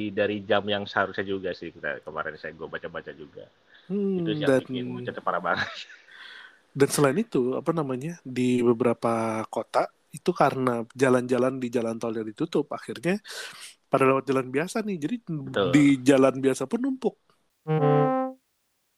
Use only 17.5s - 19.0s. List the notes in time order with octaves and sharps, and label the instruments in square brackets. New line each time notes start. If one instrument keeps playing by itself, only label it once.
[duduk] D#3
[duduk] D3 [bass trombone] C4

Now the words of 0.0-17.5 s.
dari jam yang seharusnya juga sih kita kemarin saya gue baca-baca juga. Hmm, itu yang dan bikin parah banget. dan selain itu apa namanya di beberapa kota itu karena jalan-jalan di jalan tol yang ditutup akhirnya pada lewat jalan biasa nih jadi Betul. di jalan biasa pun numpuk